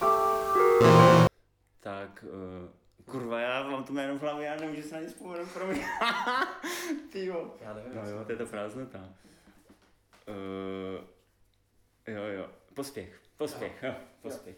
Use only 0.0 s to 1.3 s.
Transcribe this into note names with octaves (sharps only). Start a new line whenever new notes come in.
A3 G4 D6
F#4 G#4 A#4
A#2 E3 C4 C6
F#4 C5 C#5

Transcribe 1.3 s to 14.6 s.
tak uh, Kurva, já mám to jméno v hlavě, já nemůžu se na ně vzpomenout, pro mě. Tyjo. Já nevím. No jo, to je ta prázdnota. Uh, jo, jo. Pospěch. Pospěch, jo. jo. Pospěch.